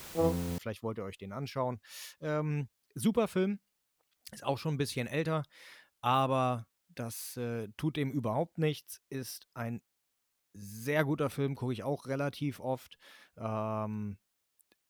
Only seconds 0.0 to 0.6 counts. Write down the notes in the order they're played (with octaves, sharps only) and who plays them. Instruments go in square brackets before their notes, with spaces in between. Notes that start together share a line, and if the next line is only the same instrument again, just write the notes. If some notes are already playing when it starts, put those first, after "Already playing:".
[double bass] F2 [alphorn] E3